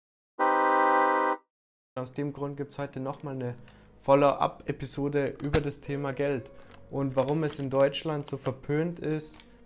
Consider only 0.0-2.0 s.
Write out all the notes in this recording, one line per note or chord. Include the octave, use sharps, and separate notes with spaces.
C4 D#4 G4 B4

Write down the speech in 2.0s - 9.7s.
Aus dem Grund gibt es heute nochmal eine Follow-up-Episode über das Thema Geld und warum es in Deutschland so verpönt ist,